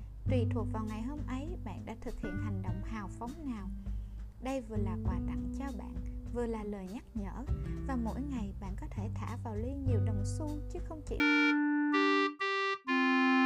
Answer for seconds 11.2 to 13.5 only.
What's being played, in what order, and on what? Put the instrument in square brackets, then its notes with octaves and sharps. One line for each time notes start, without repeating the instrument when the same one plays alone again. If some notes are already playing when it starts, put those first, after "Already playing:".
Already playing: [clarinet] D4 [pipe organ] A#4
[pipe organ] G4
G4
[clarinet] C4 [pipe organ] F4